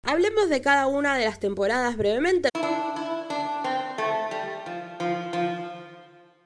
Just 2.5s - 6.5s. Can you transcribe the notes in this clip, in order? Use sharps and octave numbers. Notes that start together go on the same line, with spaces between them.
E4
D4
E4
D4
C4
A3
G3
F3
F3
F3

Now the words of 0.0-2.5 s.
Hablemos de cada una de las temporadas brevemente.